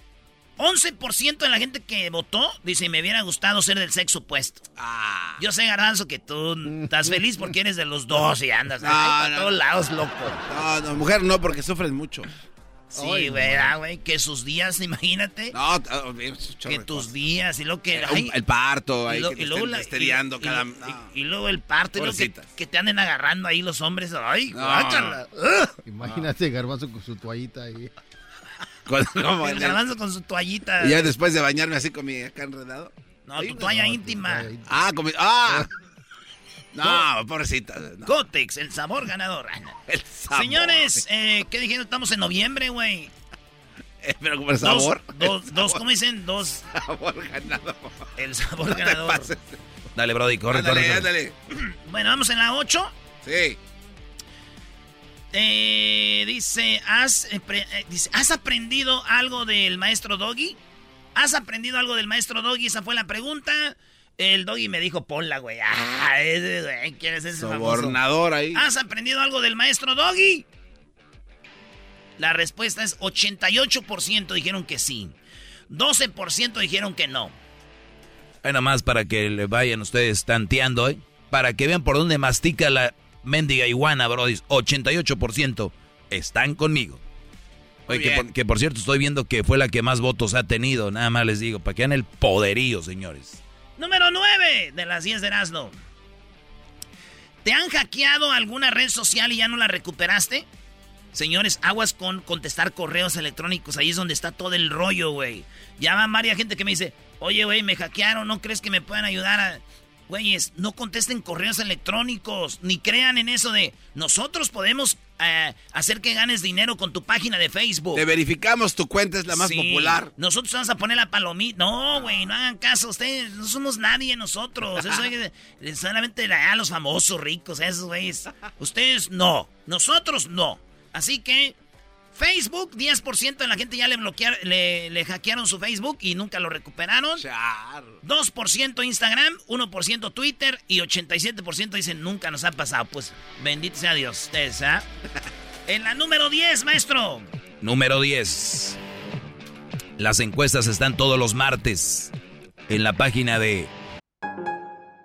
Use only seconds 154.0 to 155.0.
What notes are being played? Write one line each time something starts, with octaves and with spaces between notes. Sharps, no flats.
G2 G#5
F3
G#5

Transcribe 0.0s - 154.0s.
11% de la gente que votó dice, me hubiera gustado ser del sexo opuesto. Ah. Yo sé, Garbanzo, que tú estás feliz porque eres de los dos y andas No, a no, todos no. lados, loco. No, no, mujer no, porque sufren mucho. Sí, ¿verdad, güey? Que sus días, imagínate. No, oh, chorro que tus días y lo que... Eh, ay, el parto, ahí lo- que te luego estén la- y- cada... y- no. y, y luego el parto y luego que, te anden agarrando ahí los hombres. Ay, No. guácala. Ugh. Imagínate Garbanzo con su toallita ahí. Con- como El garbanzo con su toallita. Y ya después de bañarme así con mi acá enredado. No, tu toalla íntima. Ah, con mi... ¡Ah! No, pobrecita. no. Cotex, el sabor ganador. El sabor. Señores, eh, ¿qué dijeron? Estamos en noviembre, güey. Eh, Pero como el sabor. Dos, dos, ¿cómo dicen? Dos. sabor ganado. El sabor No te ganador. pases. Dale, Brody, corre, Ándale, corre, corre. ándale. Bueno, vamos en la 8. Sí. Eh, dice, ¿has, eh, pre- eh, dice, ¿has aprendido algo del maestro Doggy? ¿Has aprendido algo del maestro Doggy? Esa fue la pregunta. El Doggy me dijo, ponla, güey. Ah, ese, güey, ¿quieres ese famoso? Sobornador ahí. ¿Has aprendido algo del maestro Doggy? La respuesta es 88% dijeron que sí. 12% dijeron que no. Ahí nomás para que le vayan ustedes tanteando, ¿eh? Para que vean por dónde mastica la mendiga iguana, Brody. 88% están conmigo. Oye, que por, que por cierto estoy viendo que fue la que más votos ha tenido. Nada más les digo, para que vean el poderío, señores. Número 9 de las 10 de Erasmo. ¿Te han hackeado alguna red social y ya no la recuperaste? Señores, aguas con contestar correos electrónicos. Ahí es donde está todo el rollo, güey. Ya va varias gente que me dice, oye, güey, me hackearon, ¿no crees que me puedan ayudar a...? Güeyes, no contesten correos electrónicos, ni crean en eso de nosotros podemos eh, hacer que ganes dinero con tu página de Facebook. Te verificamos, tu cuenta es la más Sí, popular. Nosotros vamos a poner la palomita. No, güey, no hagan caso. Ustedes no somos nadie nosotros. Eso es que- solamente a los famosos ricos, esos güeyes. Ustedes no. Nosotros no. Así que Facebook, 10% de la gente ya le bloquearon, le, le hackearon su Facebook y nunca lo recuperaron. Char. 2% Instagram, 1% Twitter y 87% dicen nunca nos ha pasado. Pues bendito sea Dios, ustedes, ¿ah? En la número 10, maestro. Número 10. Las encuestas están todos los martes en la página de